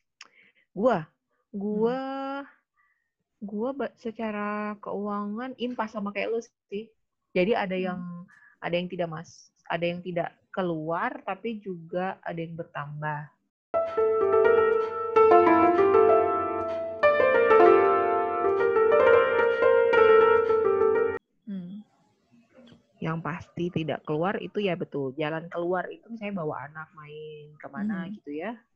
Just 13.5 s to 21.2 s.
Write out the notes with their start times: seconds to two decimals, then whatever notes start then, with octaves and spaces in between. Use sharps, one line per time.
13.74 E5
13.97 A4
14.21 G4
14.33 A4
14.44 A#4
14.57 A4
15.16 A4
15.31 F4
15.46 E4
15.62 F4
15.78 G4
15.94 A4
16.09 E5
17.03 D5
17.20 C5
17.34 A#4
17.50 A4
17.60 F4
17.66 G4
18.44 G4
18.60 A#4
18.76 A4
18.92 D5
19.00 C5
19.06 A#4
19.13 C5
19.39 A#4
19.62 C5
19.93 A#4
19.97 A4
20.09 A4
20.21 A4
20.49 A4
20.64 G4
20.80 A4
20.95 A#4